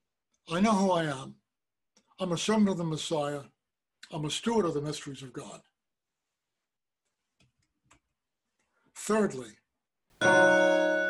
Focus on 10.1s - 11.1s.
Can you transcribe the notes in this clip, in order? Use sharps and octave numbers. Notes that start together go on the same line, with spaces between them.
F#3 D#4 F4 C#5 F#6